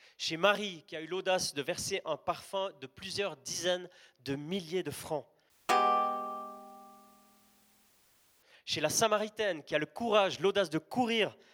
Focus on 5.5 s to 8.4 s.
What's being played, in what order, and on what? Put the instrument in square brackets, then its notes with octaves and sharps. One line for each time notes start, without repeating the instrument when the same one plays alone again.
[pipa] G#3 B3 G4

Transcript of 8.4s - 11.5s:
Chez la Samaritaine qui a le courage, l'audace de courir